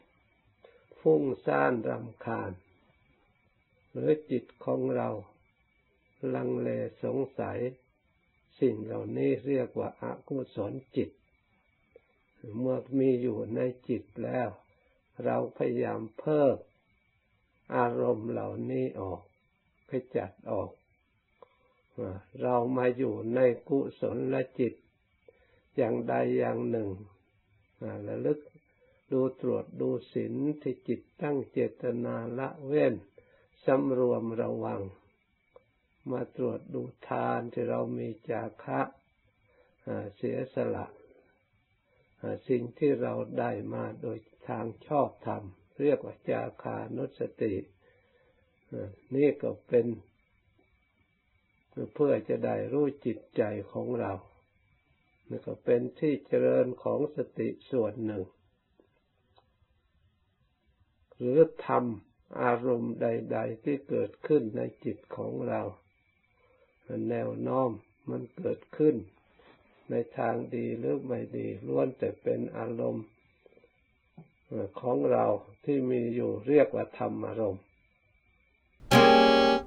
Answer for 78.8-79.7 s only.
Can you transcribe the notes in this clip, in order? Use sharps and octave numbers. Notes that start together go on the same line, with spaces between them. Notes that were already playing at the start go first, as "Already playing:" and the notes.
G3 G#3 A#3 C#4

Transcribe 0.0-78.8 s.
ฟุ้งซ่านรำคาญหรือจิตของเราลังเลสงสัยสิ่งเหล่านี้เรียกว่าอากุศลจิตเมื่อมีอยู่ในจิตแล้วเราพยายามเพิ่มอารมณ์เหล่านี้ออกขจัดออกเรามาอยู่ในกุศลและจิตอย่างใดอย่างหนึ่งระลึกดูตรวจดูศีลที่จิตตั้งเจตนาละเว้นสำรวมระวังมาตรวจดูทานที่เรามีจาคะเสียสละสิ่งที่เราได้มาโดยทางชอบธรรมเรียกว่าจาคานุสตินี่ก็เป็นเพื่อจะได้รู้จิตใจของเรานี่ก็เป็นที่เจริญของสติส่วนหนึ่งหรือทำอารมณ์ใด ๆ ที่เกิดขึ้นในจิตของเราแนวน้อมมันเกิดขึ้นในทางดีหรือไม่ดีล้วนแต่เป็นอารมณ์ของเราที่มีอยู่เรียกว่าธรรมอารมณ์